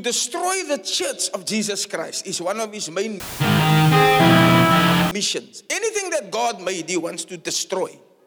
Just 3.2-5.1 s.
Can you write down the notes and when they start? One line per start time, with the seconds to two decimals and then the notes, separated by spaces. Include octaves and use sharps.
3.41 G#2 D#3
3.58 D#3
3.92 C4 G#4
4.20 F2 B2 E4
4.71 F2 D#4